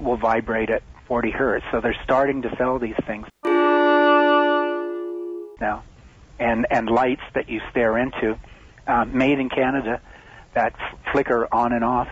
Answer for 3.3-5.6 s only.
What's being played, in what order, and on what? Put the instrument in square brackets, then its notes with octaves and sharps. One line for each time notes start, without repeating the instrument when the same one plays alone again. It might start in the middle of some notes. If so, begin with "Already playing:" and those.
[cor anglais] D4 [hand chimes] F4 G#4